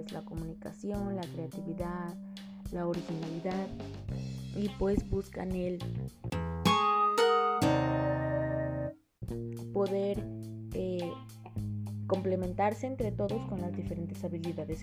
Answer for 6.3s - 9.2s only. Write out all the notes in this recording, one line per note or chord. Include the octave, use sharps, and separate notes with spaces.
E2
G#3 G#5 C#6 D#6
A#4 F#5
D#2 C3 D#4 D5 D#5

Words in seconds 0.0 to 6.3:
es la comunicación, la creatividad, la originalidad y pues buscan el